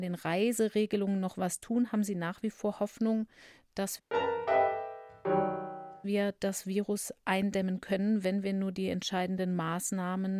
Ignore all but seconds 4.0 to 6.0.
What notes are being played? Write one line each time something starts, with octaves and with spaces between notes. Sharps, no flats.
A#4 B4 A5 A#5
G4 A4 B4 D#5 E5 G5
D#3 F#3 G3